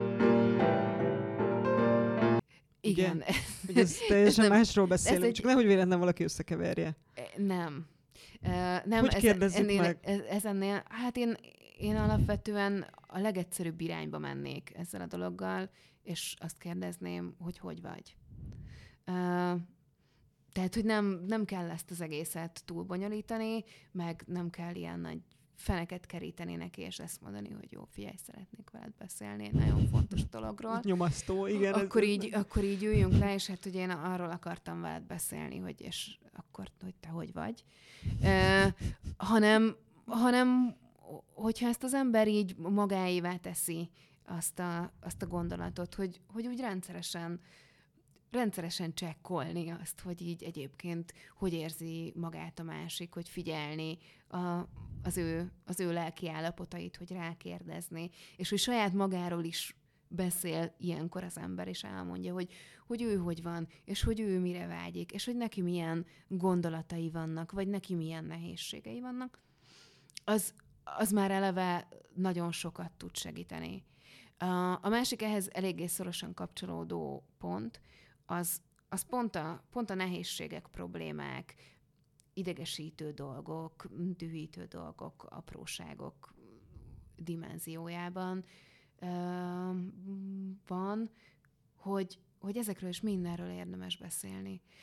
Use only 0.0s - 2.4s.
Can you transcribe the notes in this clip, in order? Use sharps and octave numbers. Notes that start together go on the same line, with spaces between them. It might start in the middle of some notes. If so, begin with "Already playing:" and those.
Already playing: A#2 G3 A#3
A#2 G3 A#3
A2 E3 G3 G4
A2 E3 G3
A#2 G3 A#3 A4
A#4
C5
A#2 G3 A#3 D5
A#2 A3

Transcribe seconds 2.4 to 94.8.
Igen. Ugye? Ez teljesen nem- másról beszélünk, egy- csak nehogy véletlen valaki összekeverje. Nem. Ö, Nem, Hogy ez, ennél, meg? Ez, ez ennél, hát én, én alapvetően a legegyszerűbb irányba mennék ezzel a dologgal, és azt kérdezném, hogy hogy vagy. Ö, Tehát, hogy nem, nem kell ezt az egészet túlbonyolítani, meg nem kell ilyen nagy feneket keríteni neki, és ezt mondani, hogy jó, figyelj, szeretnék veled beszélni egy nagyon fontos dologról. Nyomasztó, igen. akkor, ez így, akkor így üljünk le, és hát ugye én arról akartam veled beszélni, hogy és akkor, hogy te hogy vagy. E, hanem, hanem, hogyha ezt az ember így magáévá teszi azt a, azt a gondolatot, hogy, hogy úgy rendszeresen rendszeresen csekkolni azt, hogy így egyébként hogy érzi magát a másik, hogy figyelni a, az, ő, az ő lelki állapotait, hogy rákérdezni, és hogy saját magáról is beszél ilyenkor az ember, és elmondja, hogy, hogy ő hogy van, és hogy ő mire vágyik, és hogy neki milyen gondolatai vannak, vagy neki milyen nehézségei vannak, az, az már eleve nagyon sokat tud segíteni. A, másik ehhez eléggé szorosan kapcsolódó pont, az, az pont, a, pont a nehézségek, problémák, idegesítő dolgok, dühítő dolgok, apróságok dimenziójában van, hogy, hogy ezekről is mindenről érdemes beszélni.